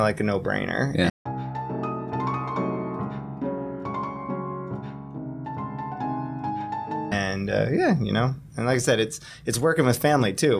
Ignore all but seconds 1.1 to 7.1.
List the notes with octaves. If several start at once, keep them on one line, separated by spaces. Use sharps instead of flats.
C2 G#5
A5
C3 F#3 A3 D#4
D#6
C2 A5
C6
C#6
D#6
C6
C3 F#3 A3 D#4 C#6
C#2
C#3 F#3 C#4
C#2 C#6
C6
C#6
C#3 F#3 C#4
C#2
C3 D#3
A5
C#2 C6
A5
F#5
C3 D#3 G#5
G#2 G#5
G#5
A5
D#3 A3 A5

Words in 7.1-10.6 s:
And, uh, yeah, you know, and like I said, it's it's working with family too,